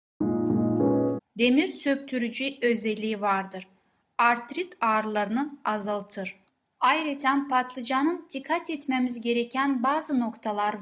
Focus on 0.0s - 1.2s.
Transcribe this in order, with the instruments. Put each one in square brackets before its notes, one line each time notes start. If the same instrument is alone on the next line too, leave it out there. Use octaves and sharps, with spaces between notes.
[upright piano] A#2 G#3 D#4
A#2 G#3 D#4
G#3 C#4 G#4 B4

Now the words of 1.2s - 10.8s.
Demir söktürücü özelliği vardır. Artrit ağrılarını azaltır. Ayrıca patlıcanın dikkat etmemiz gereken bazı noktalar